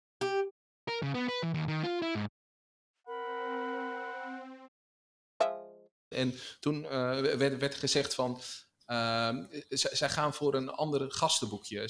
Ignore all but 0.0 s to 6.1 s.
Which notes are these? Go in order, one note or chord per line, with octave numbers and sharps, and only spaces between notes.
G4
A#4
C#3
B3
B4
E3
D#2
D#3
F4
E4
G#2
C4 A#4 F#5 B5
F3 G#3 E5